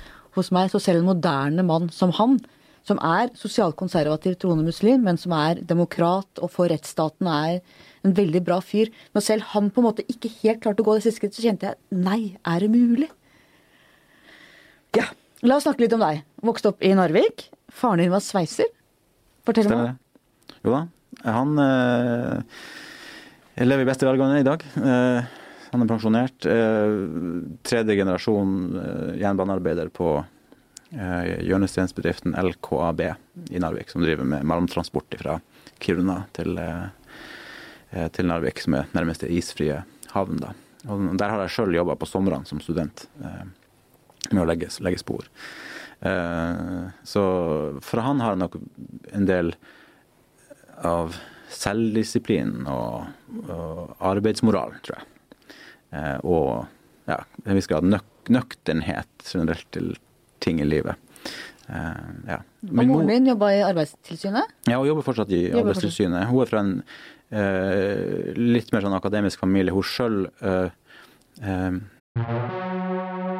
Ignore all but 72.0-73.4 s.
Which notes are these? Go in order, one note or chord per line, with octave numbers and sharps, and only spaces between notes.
A#2
A#2
B2
F#3